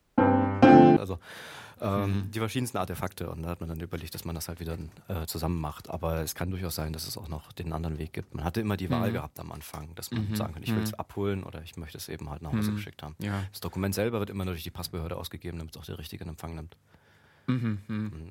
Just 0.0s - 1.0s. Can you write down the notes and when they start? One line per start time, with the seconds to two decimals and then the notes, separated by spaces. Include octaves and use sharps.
0.18 G2 C4
0.62 D3 F3 A3 C4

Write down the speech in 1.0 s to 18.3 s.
Also ähm, Mhm. die verschiedensten Artefakte. Und da hat man dann überlegt, dass man das halt wieder äh, zusammen macht. Aber es kann durchaus sein, dass es auch noch den anderen Weg gibt. Man hatte immer die Mhm. Wahl gehabt am Anfang, dass man sagen kann, ich will es abholen oder ich möchte es eben halt nach Hause geschickt haben. Mhm. Ja. Das Dokument selber wird immer nur durch die Passbehörde ausgegeben, damit es auch der richtige in Empfang nimmt. Mhm, mhm.